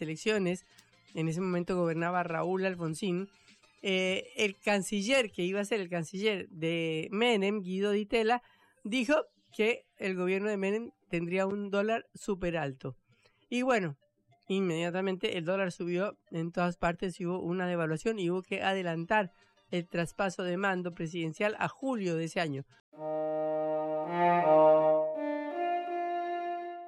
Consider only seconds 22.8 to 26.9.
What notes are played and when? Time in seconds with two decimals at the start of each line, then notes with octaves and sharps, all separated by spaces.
22.98 D#3
24.07 F3
24.43 D#3
25.17 D4
25.54 F4
25.90 F4